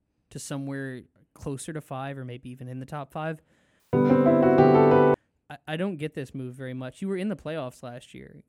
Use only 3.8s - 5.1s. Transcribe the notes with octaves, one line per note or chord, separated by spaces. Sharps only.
D3 G3 B3
C4
E4
F#4
D3 G3 B3 G4
A4
B4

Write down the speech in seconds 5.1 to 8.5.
I, I don't get this move very much. You were in the playoffs last year.